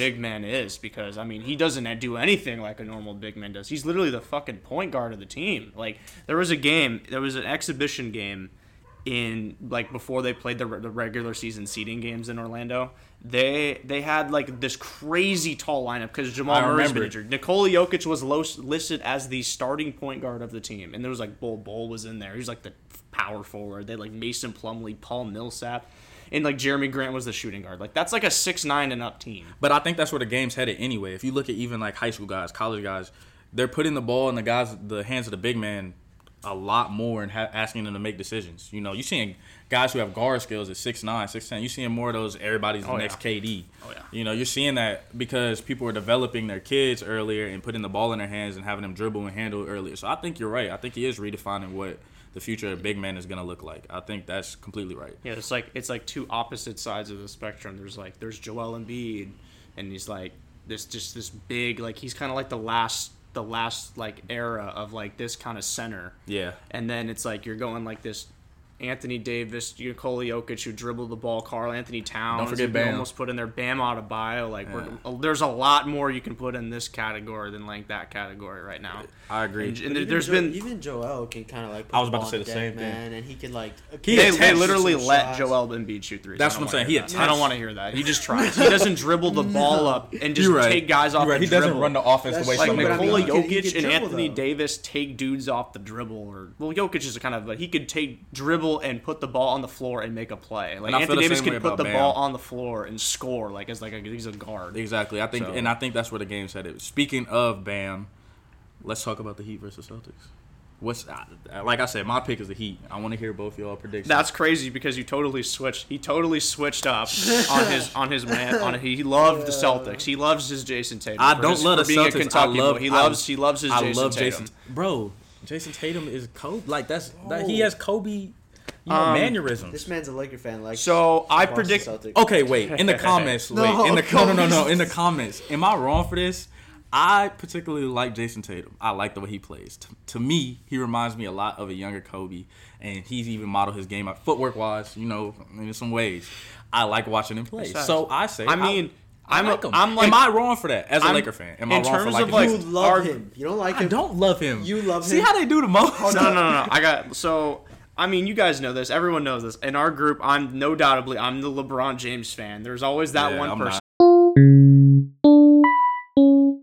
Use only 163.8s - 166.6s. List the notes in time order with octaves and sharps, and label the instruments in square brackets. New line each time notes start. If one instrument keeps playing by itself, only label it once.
[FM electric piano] F4
C#3
D4
B5
C#4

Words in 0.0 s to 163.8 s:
big man is because I mean he doesn't do anything like a normal big man does. He's literally the fucking point guard of the team. Like there was a game, there was an exhibition game in like before they played the, the regular season seeding games in Orlando. They they had like this crazy tall lineup because Jamal been remember. injured. Nikola Jokic was lo- listed as the starting point guard of the team, and there was like Bol Bol was in there. He's like the power forward. They had, like Mason Plumlee, Paul Millsap, and like Jerami Grant was the shooting guard. Like that's like a six nine and up team. But I think that's where the game's headed anyway. If you look at even like high school guys, college guys, they're putting the ball in the guys, the hands of the big man, a lot more and ha- asking them to make decisions. You know, you're seeing guys who have guard skills at six nine, six ten. You're seeing more of those. Everybody's the Oh, next yeah. KD. Oh, yeah. You know, you're seeing that because people are developing their kids earlier and putting the ball in their hands and having them dribble and handle earlier. So I think you're right. I think he is redefining what the future of big man is going to look like. I think that's completely right. Yeah, it's like it's like two opposite sides of the spectrum. There's like there's Joel Embiid, and he's like this just this big like he's kind of like the last the last like era of like this kind of center. Yeah. And then it's like you're going like this Anthony Davis, Nikola Jokic who dribbled the ball, Karl-Anthony Towns. Don't forget Bam. almost put in there Bam Adebayo. Like Yeah. we're, there's a lot more you can put in this category than like that category right now. I agree. And, But and there's Jo- been even Joel can kind of like. Put I was the about to say the deck, same thing. man, and he can like. He they, they literally let shots. Joel Embiid shoot threes. That's what I'm saying. He hear. I don't want to hear that. He just tries. He doesn't dribble the ball up and just right. take guys off right. the He doesn't run the offense That's the way like true, some but I Nikola he could- he Jokic could and dribble, Anthony. Davis take dudes off the dribble, or well, Jokic is a kind of, but he could take dribble and put the ball on the floor and make a play. Like I Anthony Davis could put the Bam. ball on the floor and score, like as like a, he's a guard. Exactly. I think, So- and I think that's where the game's headed. Speaking of Bam, let's talk about the Heat versus Celtics. What's like I said, my pick is the Heat. I want to hear both y'all predictions. That's crazy because you totally switched. He totally switched up on his on his man. On he loved the Celtics. He loves his Jayson Tatum. I don't his- love the being a Kentucky I love. boy. He I- loves. he loves his I Jayson love Tatum. Jayson, bro. Jayson Tatum is Kobe. Like that's that, he has Kobe. You know, Um, mannerisms. This man's a Laker fan. Like So I predict. Celtics. Okay, wait. In the comments, No, wait. In the no, no, no, no. In the comments, am I wrong for this? I particularly like Jayson Tatum. I like the way he plays. T- to me, he reminds me a lot of a younger Kobe, and he's even modeled his game out footwork wise. You know, in some ways, I like watching him play. So I say, I mean, I, I'm like a- him. I'm like- am I wrong for that as a I'm- Laker fan? Am I in wrong for terms liking of, like, you him? love Our- him. You don't like I him. don't love him. You love him. See how they do the most. no, no, no, no. I got so. I mean, you guys know this. Everyone knows this. In our group, I'm no doubtably I'm the LeBron James fan. There's always that Yeah, one I'm person.